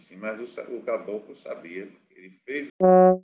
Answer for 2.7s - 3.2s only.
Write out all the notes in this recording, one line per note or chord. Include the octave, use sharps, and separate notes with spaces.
F#3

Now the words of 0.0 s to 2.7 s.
assim, mas o, o caboclo sabia, ele fez